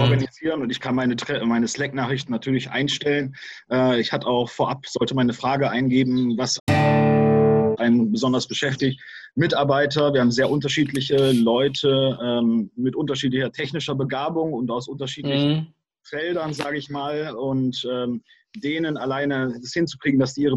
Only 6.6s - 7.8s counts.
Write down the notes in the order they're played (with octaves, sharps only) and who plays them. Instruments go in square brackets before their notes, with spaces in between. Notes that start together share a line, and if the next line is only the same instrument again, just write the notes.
[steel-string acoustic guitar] A2 D3 A3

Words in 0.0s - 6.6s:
mhm. organisieren und ich kann meine, meine Slack-Nachrichten natürlich einstellen. Äh, ich hatte auch vorab, sollte meine Frage eingeben, was